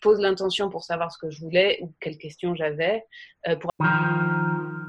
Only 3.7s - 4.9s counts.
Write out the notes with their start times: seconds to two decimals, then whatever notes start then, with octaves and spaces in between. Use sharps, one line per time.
3.80 D#3 F3